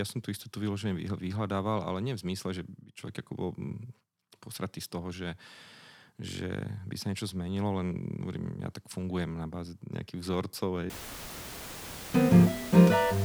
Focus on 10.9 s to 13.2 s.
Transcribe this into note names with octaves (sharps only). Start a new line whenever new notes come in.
D#3 B3 C4
D2 G#2 C3 F3 A#3
E5
F3 G3 G#3 D#4 F4 A#4
B4 D5 E5 A#5
G2